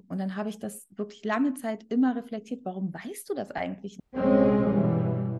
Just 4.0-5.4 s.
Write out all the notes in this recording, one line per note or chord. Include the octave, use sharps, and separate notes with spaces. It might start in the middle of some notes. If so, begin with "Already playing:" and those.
A#1 C3 G#3 C4 C#4
G2 B2 E3 G3